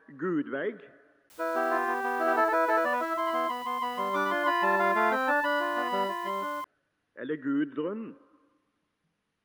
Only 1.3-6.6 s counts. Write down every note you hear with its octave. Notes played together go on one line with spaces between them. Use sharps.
E4 B4
B3 G4
F4
B3
B3
E4
G4
E4 A4
A4
E4 B4
E4 A4
B4
B3 D5
B4
E4 E5
E4 C6
B5
B3 C6
B3 B5
B3 C6
B3 B5
G3 C6
D4 D6
B5
F4 C6
F4 B5
G3 A5
F4 F5
A3 F5
C4 G5
D4 A5
D4 B5
F4
B3
G3
F4
G3 C6
D4